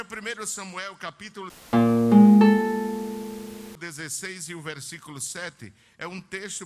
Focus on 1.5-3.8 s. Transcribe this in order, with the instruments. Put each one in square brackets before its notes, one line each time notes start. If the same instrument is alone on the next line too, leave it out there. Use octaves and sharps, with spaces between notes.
[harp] A#2
G#3
A4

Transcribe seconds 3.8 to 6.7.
16 e o versículo 7, é um texto